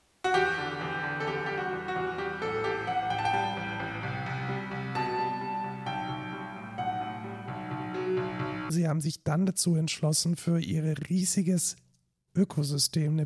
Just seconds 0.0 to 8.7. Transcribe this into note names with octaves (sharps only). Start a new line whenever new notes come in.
F#4
E2 G4
D3
E2
D3
A4
E2 G4
G3 G4
F#4
E2
F#4
E2
G3 G4
A1 A4
A1 G4
A1 F#5
A1 G5
A5
G5
G3
A1
A1
C2
C2
G3
C2
B2 A5
G3
G3
C2
B1 G5
B1
G3
A2
B1 F#5
A2
G3
B1
B1
F#3
B1
B1